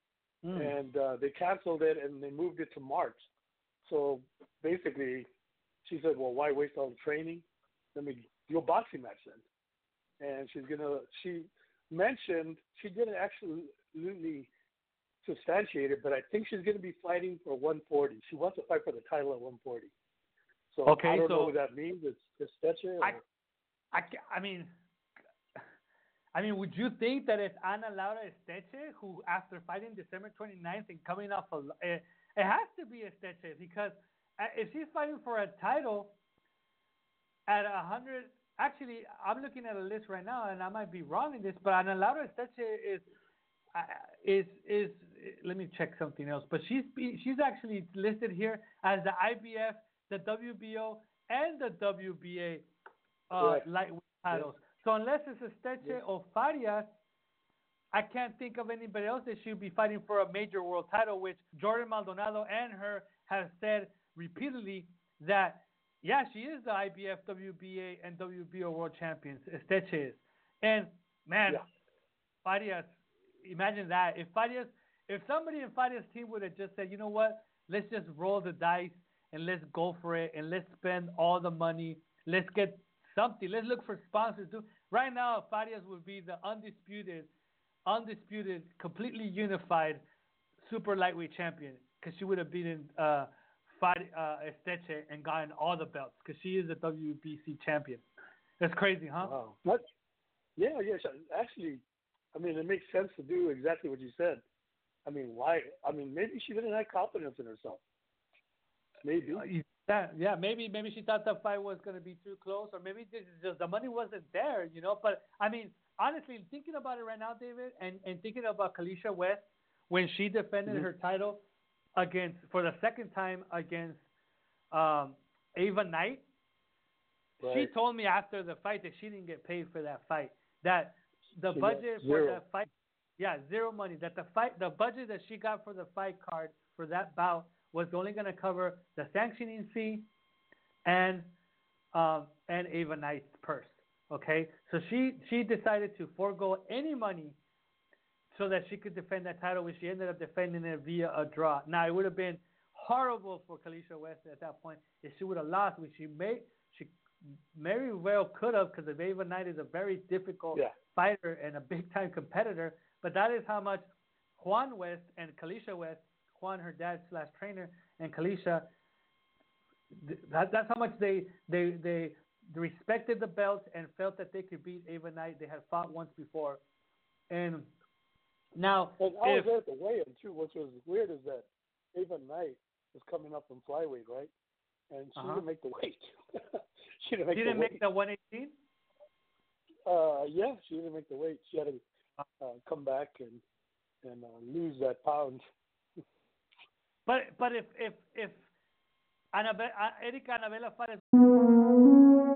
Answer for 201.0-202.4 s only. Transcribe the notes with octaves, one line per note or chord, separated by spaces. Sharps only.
B3
A#3
B3
C#4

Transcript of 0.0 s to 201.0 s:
mm. and uh, they canceled it and they moved it to March. So basically, she said, "Well, why waste all the training? Let me do a boxing match then." And she's gonna. She mentioned she didn't actually substantiated, but I think she's going to be fighting for 140. She wants to fight for the title at 140. So okay, I don't so know what that means. It's it's. I, I, I mean, I mean, would you think that it's Ana Laura Esteche who, after fighting December 29th and coming off a, it, it has to be Esteche because uh, if she's fighting for a title at a hundred, actually, I'm looking at a list right now, and I might be wrong in this, but Ana Laura Esteche is is is let me check something else. But she's she's actually listed here as the IBF, the WBO, and the WBA uh, lightweight titles. So unless it's Esteche or Farias, I can't think of anybody else that should be fighting for a major world title. Which Jordan Maldonado and her have said repeatedly that yeah, she is the IBF, WBA, and WBO world champions. Esteche is, and man, yeah. Farias imagine that. If Farias, if somebody in Farias' team would have just said, you know what, let's just roll the dice and let's go for it and let's spend all the money. Let's get something. Let's look for sponsors. Too. Right now, Farias would be the undisputed, undisputed, completely unified super lightweight champion because she would have beaten uh, Fari, uh, Esteche and gotten all the belts because she is a WBC champion. That's crazy, huh? Wow. Yeah, yeah. Actually, I mean, it makes sense to do exactly what you said. I mean, why? I mean, maybe she didn't have confidence in herself. Maybe. Yeah, yeah, maybe maybe she thought the fight was going to be too close, or maybe just the money wasn't there, you know. But I mean, honestly, thinking about it right now, David, and and thinking about Kaliesha West when she defended mm-hmm. her title against for the second time against um, Ava Knight, right. she told me after the fight that she didn't get paid for that fight. That the she budget for that fight, yeah, zero money. That the fight, the budget that she got for the fight card for that bout was only going to cover the sanctioning fee and um, and Ava Knight's purse. Okay, so she she decided to forego any money so that she could defend that title, which she ended up defending it via a draw. Now it would have been horrible for Kaliesha West at that point if she would have lost, which she may she very well could have because Ava Knight is a very difficult yeah. Fighter and a big time competitor. But that is how much Juan West and Kaliesha West Juan, her dad slash trainer, and Kaliesha. That, that's how much they they they respected the belt and felt that they could beat Ava Knight. They had fought once before, and now and I if, was at the weigh-in too. Which was weird is that Ava Knight was coming up from flyweight, right? And she uh-huh. didn't make the weight. she didn't make she didn't make the 118. Uh, yeah, she didn't make the weight. She had to uh, come back and and uh, lose that pound. But but if if if Anabel, uh, Erika Anabella Farias